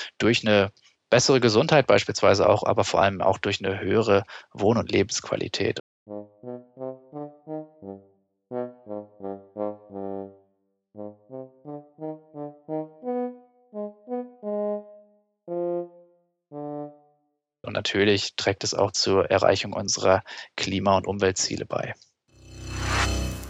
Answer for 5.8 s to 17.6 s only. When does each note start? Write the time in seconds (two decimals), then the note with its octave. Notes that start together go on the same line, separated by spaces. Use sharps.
6.08 G#2
6.44 B2
6.78 C3
7.13 D3
7.47 D#3
7.82 G2
8.51 B2
8.87 G#2
9.21 G2
9.56 G#2
9.91 G2
10.96 G#2
11.30 C3
11.65 D3
12.00 D#3
12.35 D3
12.69 D#3
13.04 B3
13.74 G#3
14.09 B3
14.43 G#3
15.48 F3
16.52 D3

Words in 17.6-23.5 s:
Und natürlich trägt es auch zur Erreichung unserer Klima- und Umweltziele bei.